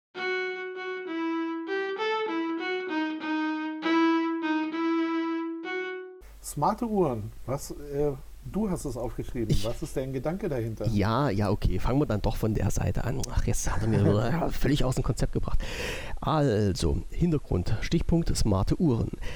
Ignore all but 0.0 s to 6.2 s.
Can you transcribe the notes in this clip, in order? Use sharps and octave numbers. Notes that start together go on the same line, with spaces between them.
F#4
F#4
E4
G4
A4
E4
F#4
D#4
D#4
E4
D#4
E4
F#4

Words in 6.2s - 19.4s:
Smarte Uhren. Was, äh, du hast es aufgeschrieben. Ich- Was ist dein Gedanke dahinter? Ja, ja, okay. Fangen wir dann doch von der Seite an. Ach, jetzt hat er mir völlig aus dem Konzept gebracht. Also, Hintergrund, Stichpunkt smarte Uhren.